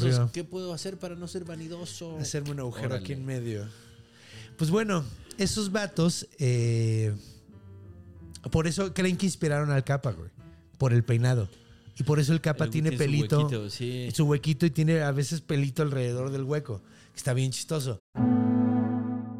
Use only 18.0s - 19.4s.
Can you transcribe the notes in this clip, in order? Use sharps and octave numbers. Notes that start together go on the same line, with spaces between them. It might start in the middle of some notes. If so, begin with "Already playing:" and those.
A2 B3